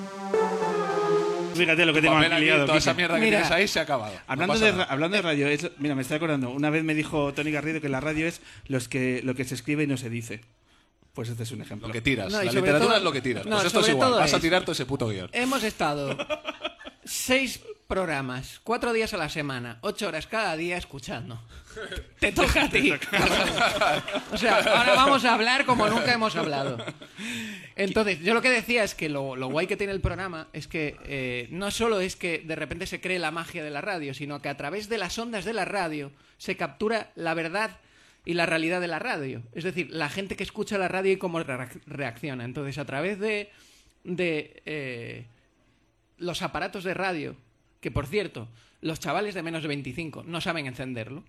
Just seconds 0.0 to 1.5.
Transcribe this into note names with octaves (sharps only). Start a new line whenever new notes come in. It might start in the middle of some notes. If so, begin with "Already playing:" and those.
Already playing: G3
F#3 A4
F3 A4
G#4
G4
E3 G#4
F3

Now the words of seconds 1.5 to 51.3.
Tú fíjate lo que aquí aquí, liado. Toda esa mierda que Mira. tienes ahí se ha acabado. No Hablando, pasa de, nada. hablando de radio, es- mira, me estoy acordando. Una vez me dijo Tony Garrido que la radio es los que, lo que se escribe y no se dice. Pues este es un ejemplo. Lo que tiras. No, y la literatura todo- es lo que tiras. no, pues esto es igual. Vas a es- tirar todo ese puto guion. Hemos estado seis programas, cuatro días a la semana, ocho horas cada día escuchando. Te toca a ti. o sea, ahora vamos a hablar como nunca hemos hablado. Entonces, yo lo que decía es que lo, lo guay que tiene el programa es que eh, no solo es que de repente se cree la magia de la radio, sino que a través de las ondas de la radio se captura la verdad y la realidad de la radio. Es decir, la gente que escucha la radio y cómo reac- reacciona. Entonces, a través de, de eh, los aparatos de radio, que por cierto, los chavales de menos de 25 no saben encenderlo.